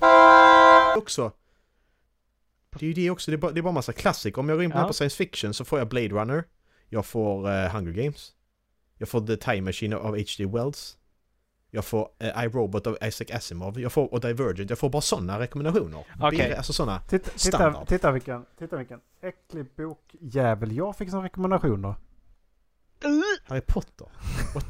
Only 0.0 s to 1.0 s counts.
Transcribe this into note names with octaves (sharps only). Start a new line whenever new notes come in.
E4 C5 F5 G5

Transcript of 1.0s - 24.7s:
också. Det är ju det också. Det är bara, det är bara massa klassiker. Om jag går in på, Ja. science fiction så får jag Blade Runner. Jag får eh, Hunger Games. Jag får The Time Machine av H.G. Wells. Jag får uh, I, Robot av Isaac Asimov. Jag får och Divergent. Jag får bara sådana rekommendationer. Okej. Det är Alltså sådana. Titta, titta, Standard. titta vilken, titta vilken äcklig bokjävel jag fick som rekommendation då. Harry Potter? What